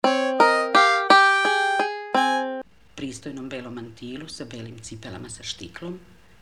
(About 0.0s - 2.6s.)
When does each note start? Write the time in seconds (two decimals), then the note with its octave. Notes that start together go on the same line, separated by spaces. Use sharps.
0.04 C4 C#5
0.40 A#4 D#5
0.75 G4 F5
1.10 G4 G5
1.45 G#4
1.79 G#4
2.14 C4 G#5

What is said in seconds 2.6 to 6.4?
pristojnom belom mantilu sa belim cipelama sa štiklom,